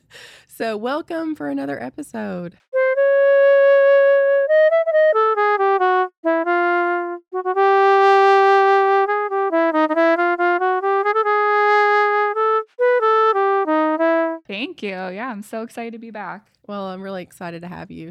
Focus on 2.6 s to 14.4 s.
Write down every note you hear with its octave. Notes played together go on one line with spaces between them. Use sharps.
C5
C#5
D#5
E5
E5
D#5
A4
G#4
G4
F#4
E4
F4
F#4
F#4
G4
G#4
G4
E4
D#4
D#4
E4
F4
F4
F#4
G4
G#4
A4
G#4
A4
B4
A4
G4
D#4
E4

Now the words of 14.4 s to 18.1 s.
Thank you. Yeah, I'm so excited to be back. Well, I'm really excited to have you.